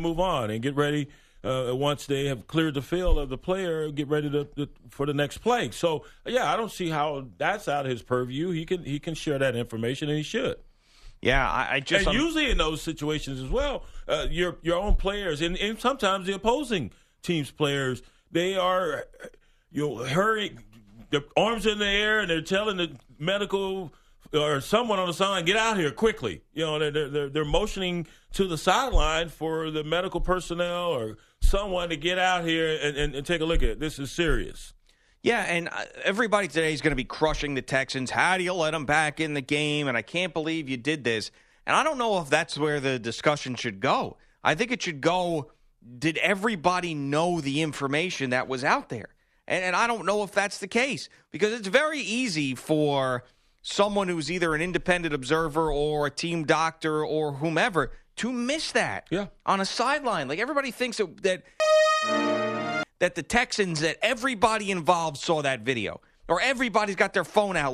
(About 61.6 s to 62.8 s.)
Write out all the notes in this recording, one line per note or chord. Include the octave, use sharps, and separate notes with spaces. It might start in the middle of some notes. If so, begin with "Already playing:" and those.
Already playing: D#5
A#2 A3 D4
D#3 F5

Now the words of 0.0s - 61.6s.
move on and get ready. Uh, once they have cleared the field of the player, get ready to, to, for the next play. So, yeah, I don't see how that's out of his purview. He can he can share that information, and he should. Yeah, I, I just and usually in those situations as well, uh, your your own players and, and sometimes the opposing team's players, they are you know, hurry their arms in the air and they're telling the medical or someone on the sideline, get out here quickly. You know, they're, they're, they're motioning to the sideline for the medical personnel or someone to get out here and, and, and take a look at it. This is serious. Yeah, and uh, everybody today is going to be crushing the Texans. How do you let them back in the game? And I can't believe you did this. And I don't know if that's where the discussion should go. I think it should go did everybody know the information that was out there? And, and I don't know if that's the case because it's very easy for someone who's either an independent observer or a team doctor or whomever to miss that yeah. on a sideline. Like everybody thinks that, that